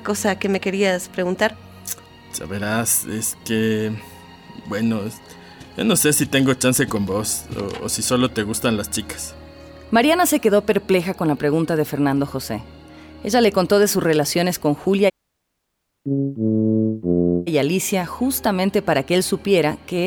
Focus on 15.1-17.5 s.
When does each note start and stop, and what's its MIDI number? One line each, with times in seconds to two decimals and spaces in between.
16.06 16.28 49
16.37 16.93 45
17.04 17.37 41